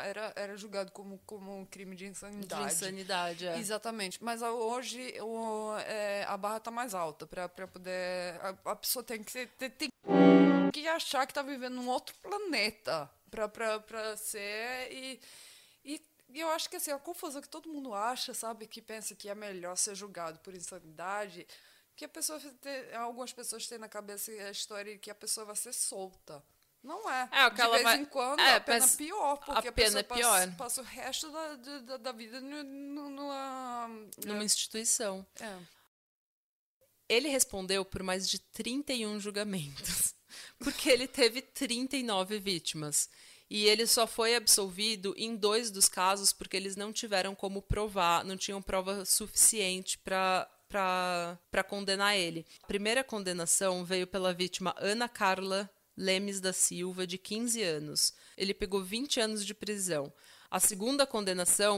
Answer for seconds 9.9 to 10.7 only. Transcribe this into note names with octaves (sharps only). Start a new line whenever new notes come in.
E3 F#3 C#4 D4 G4